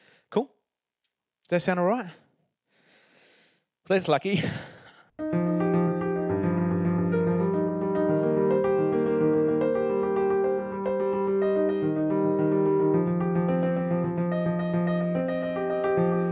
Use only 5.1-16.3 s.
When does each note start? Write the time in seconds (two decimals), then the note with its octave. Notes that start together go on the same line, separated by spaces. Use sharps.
5.19 D#4
5.33 F3
5.46 D#4
5.60 G4
5.74 F3
5.87 F3
6.01 G4
6.16 D#4
6.29 G2
6.43 F3
6.57 F3
6.70 G2
6.85 F3
6.98 G2
7.12 A#4
7.27 F3
7.40 G3
7.54 D#4
7.68 G3
7.81 G3
7.95 D#4
8.09 D#3
8.23 A#3
8.37 G3
8.51 C5
8.64 G4
8.78 D#3
8.92 A#3
9.06 A#3
9.20 D#3
9.34 A#3
9.48 A#3
9.61 C5
9.75 G4
9.89 G3
10.03 G4
10.16 G4
10.30 G4
10.44 C5
10.58 G3
10.72 G3
10.86 C5
11.00 G3
11.13 G3
11.27 G3
11.42 D#5
11.55 D#4
11.69 D#5
11.82 D#3
11.96 D#4
12.10 G3
12.24 D#3
12.39 D#3
12.52 G3
12.66 G3
12.79 D#3
12.94 F3
13.07 F3
13.20 G4
13.35 F3
13.48 C4
13.63 C4
13.76 C4
13.91 F3
14.04 F3
14.17 F3
14.32 D#5
14.46 F3
14.59 D#5
14.73 F3
14.87 D#5
15.01 D#5
15.15 C4
15.28 D#5
15.42 D#5
15.56 G4
15.70 D#5
15.84 G4
15.97 F3
16.11 G4